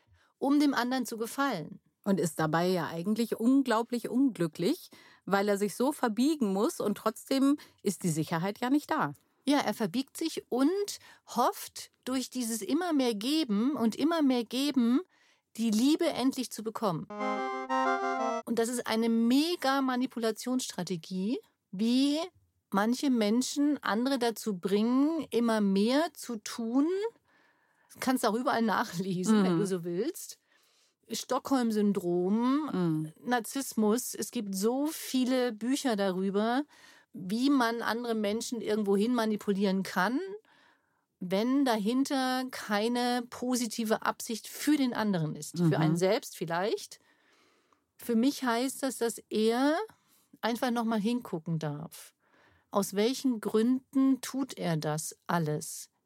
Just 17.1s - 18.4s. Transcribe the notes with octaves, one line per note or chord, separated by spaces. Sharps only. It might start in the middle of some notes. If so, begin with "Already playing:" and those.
Already playing: G#3
C4 C6
G4
C4
C4 A#5
G4 F5
C4 F5
A#3 E5